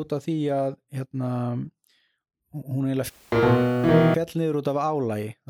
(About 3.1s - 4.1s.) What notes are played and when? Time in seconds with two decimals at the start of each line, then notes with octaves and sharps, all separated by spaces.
3.32 A#2
3.42 B2
3.84 E3
3.89 D#3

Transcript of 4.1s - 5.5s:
fjall niður út af álægi